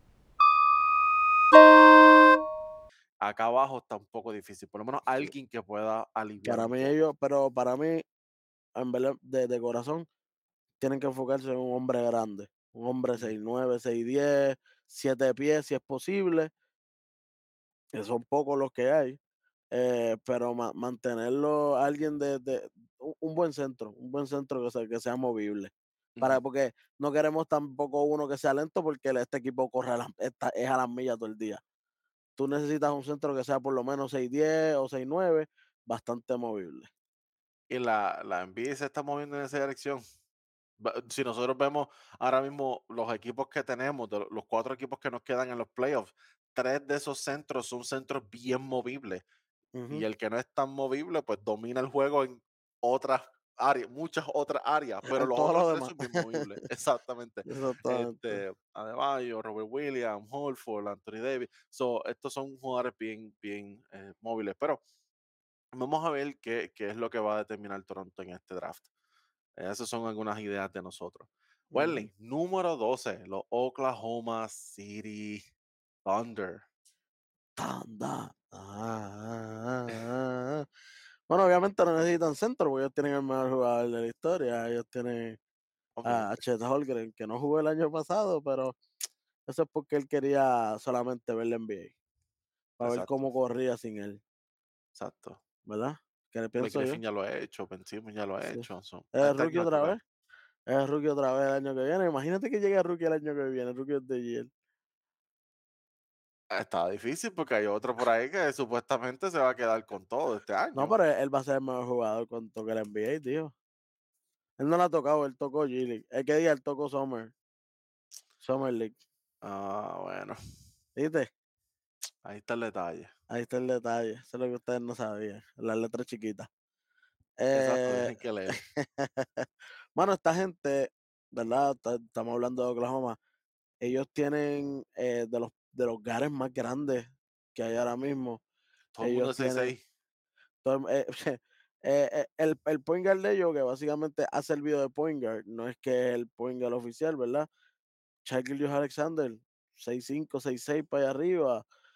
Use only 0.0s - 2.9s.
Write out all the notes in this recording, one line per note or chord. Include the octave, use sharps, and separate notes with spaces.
D6 D#6
D#4 C5 D#5 A#5 C#6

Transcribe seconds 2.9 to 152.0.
acá abajo está un poco difícil. Por lo menos alguien que pueda aliviar. Para mí, ellos, pero para mí, en verdad, de, de, corazón, tienen que enfocarse en un hombre grande. Un hombre 6'9, 6'10, 7 pies, si es posible. Que son pocos los que hay. Eh, pero mantenerlo alguien de, de, un buen centro, un buen centro que sea, que sea movible. Para, porque no queremos tampoco uno que sea lento porque este equipo corre a es a las millas todo el día. Tú necesitas un centro que sea por lo menos 6'10 o 6'9, bastante movible. Y la, la NBA se está moviendo en esa dirección. Si nosotros vemos ahora mismo los equipos que tenemos, los cuatro equipos que nos quedan en los playoffs, tres de esos centros son centros bien movibles. Y el que no es tan movible, pues domina el juego en otras áreas, muchas otras áreas, pero los otros tres son bien movibles. Exactamente. Este, Adebayo, Robert Williams, Holford, Anthony Davis. So, estos son jugadores bien, bien eh, móviles. Pero vamos a ver qué, qué, es lo que va a determinar Toronto en este draft. Esas son algunas ideas de nosotros. Well, número 12, los Oklahoma City Thunder. Thunder. Ah, ah, ah, bueno, obviamente no necesitan centro porque ellos tienen el mejor jugador de la historia. Ellos tienen a Chet Holgren, que no jugó el año pasado, pero eso es porque él quería solamente ver la NBA. Para ver cómo corría sin él. Exacto. ¿Verdad? ¿Qué le pienso yo? ya lo ha hecho, Ben ya lo ha hecho. es rookie otra vez. Es rookie otra vez el año que viene. Imagínate que llegue a rookie el año que viene, rookie de Giel. Está difícil porque hay otro por ahí que supuestamente se va a quedar con todo este año. No, pero él va a ser el mejor jugador cuando toque la NBA, tío. Él no la ha tocado, él tocó G-League. El que diga, él tocó Summer. Summer League. Ah, bueno. ¿Viste? Ahí está el detalle. Ahí está el detalle. Eso es lo que ustedes no sabían. Las letras chiquitas. Exacto, eh, que leer. bueno, esta gente, ¿verdad? Estamos hablando de Oklahoma. Ellos tienen eh, de los de los gares más grandes que hay ahora mismo. Todo el mundo tienen, eh, eh, el, el point guard de ellos, que básicamente ha servido de point guard, no es que es el point guard oficial, ¿verdad? Shaquille Alexander, 6'5, 6'6 para allá arriba.